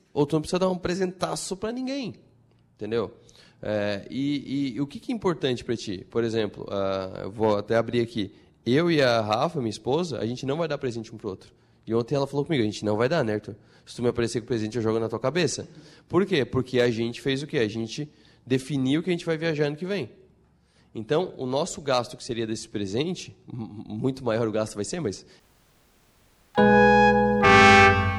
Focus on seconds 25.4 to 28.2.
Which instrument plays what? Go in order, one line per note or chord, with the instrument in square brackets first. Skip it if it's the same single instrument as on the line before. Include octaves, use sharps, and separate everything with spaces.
[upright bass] B1 [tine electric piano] G#3 B4 [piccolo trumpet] G#5
[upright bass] G#1 F#2 [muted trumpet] A3 [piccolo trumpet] G4